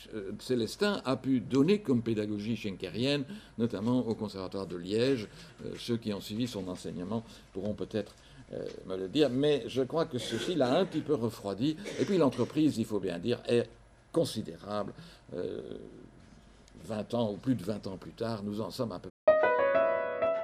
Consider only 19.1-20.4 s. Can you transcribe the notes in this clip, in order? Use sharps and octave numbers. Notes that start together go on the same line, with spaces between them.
D#5
B4
C#5
E5
E5